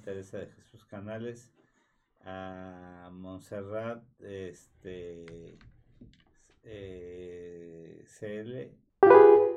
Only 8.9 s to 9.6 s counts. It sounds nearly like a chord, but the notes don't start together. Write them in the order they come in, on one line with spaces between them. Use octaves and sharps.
G4 F4 B4 G#4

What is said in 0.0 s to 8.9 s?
Teresa de Jesús Canales, a Montserrat este, eh, CL,